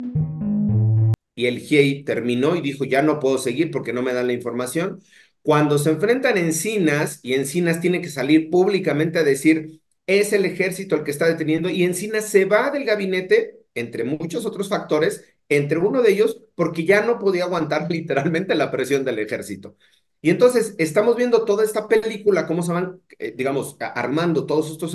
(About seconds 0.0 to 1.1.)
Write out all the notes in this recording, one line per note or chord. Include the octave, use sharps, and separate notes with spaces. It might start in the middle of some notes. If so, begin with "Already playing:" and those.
Already playing: B3
D#3
G#3
A2
A2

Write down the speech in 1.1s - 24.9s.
y el GIEI terminó y dijo ya no puedo seguir porque no me dan la información cuando se enfrentan Encinas y Encinas tiene que salir públicamente a decir es el ejército el que está deteniendo y Encinas se va del gabinete, entre muchos otros factores, entre uno de ellos porque ya no podía aguantar literalmente la presión del ejército. Y entonces estamos viendo toda esta película, cómo se van, eh, digamos, armando todos estos